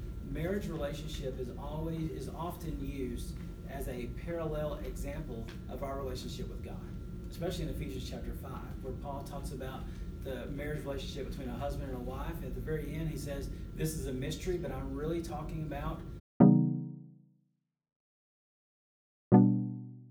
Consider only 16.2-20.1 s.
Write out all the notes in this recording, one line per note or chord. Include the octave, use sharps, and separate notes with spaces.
C#3 E3 G3 B3 D#4
B2 G3 B3 D4